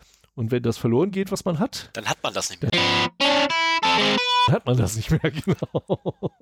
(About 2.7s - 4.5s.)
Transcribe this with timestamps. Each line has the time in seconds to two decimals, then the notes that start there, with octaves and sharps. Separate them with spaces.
2.73 F3 B3
3.21 C#4 D4
3.50 E4
3.83 C4 A4
3.98 G#3 C4
4.18 B4